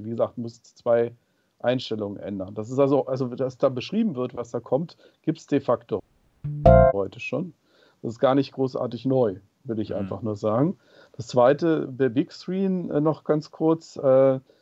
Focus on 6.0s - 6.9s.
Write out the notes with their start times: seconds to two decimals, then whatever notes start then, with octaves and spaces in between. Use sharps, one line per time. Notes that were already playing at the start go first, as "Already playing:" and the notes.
6.44 D3
6.66 A#1 C5 E5 F5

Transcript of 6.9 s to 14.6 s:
heute schon. Das ist gar nicht großartig neu würde ich mhm. einfach nur sagen. Das zweite, bei Big Screen äh, noch ganz kurz, äh,